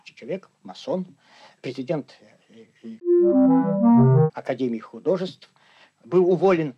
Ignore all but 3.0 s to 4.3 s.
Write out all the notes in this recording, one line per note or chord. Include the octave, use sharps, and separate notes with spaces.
F4
G3
C4
E3
G3
A#3
C3
D#3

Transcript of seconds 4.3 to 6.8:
Академии художеств, был уволен